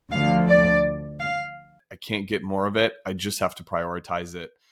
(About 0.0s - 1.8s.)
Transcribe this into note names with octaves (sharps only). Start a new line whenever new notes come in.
D2 D3 F3 F5
D5
F5